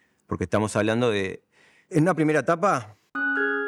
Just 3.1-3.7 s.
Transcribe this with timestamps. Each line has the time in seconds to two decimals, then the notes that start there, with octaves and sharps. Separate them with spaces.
3.15 C#4 D#6 F#6
3.36 G#4 F6 G#6